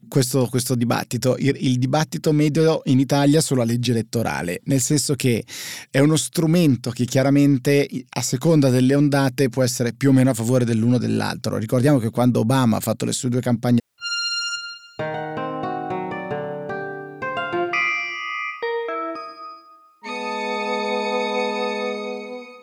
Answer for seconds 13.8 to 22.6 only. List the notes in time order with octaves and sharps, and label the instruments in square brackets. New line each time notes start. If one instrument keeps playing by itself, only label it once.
[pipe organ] F6
[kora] D#3
F#5
C4
F#4
F#3
D5
D3
G4
C5
F5
F3
[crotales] D6 D#6 B6 C7 D7 D#7
[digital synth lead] A#4
E4
D#6
[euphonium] G#3 [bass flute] B3 [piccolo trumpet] A5 [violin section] D#6 C#7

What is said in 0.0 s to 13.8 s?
questo, questo dibattito, il, il, dibattito medio in Italia sulla legge elettorale, nel senso che è uno strumento che chiaramente a seconda delle ondate può essere più o meno a favore dell'uno o dell'altro. Ricordiamo che quando Obama ha fatto le sue due campagne